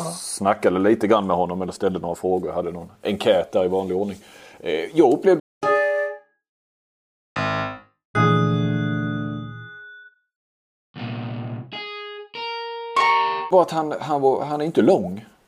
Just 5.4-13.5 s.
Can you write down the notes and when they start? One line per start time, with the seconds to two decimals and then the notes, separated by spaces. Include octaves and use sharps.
5.63 G#4 D5
7.36 G#1
8.15 D2 A#2 E3 F3 G#4 F#6
10.96 C2 A#2
11.73 G#4
12.35 A#4
12.96 G4 A#4 A#5 C#6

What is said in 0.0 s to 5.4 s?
snackade lite grann med honom eller ställde några frågor. Hade någon enkät där i vanlig ordning. Eh, jag upplevde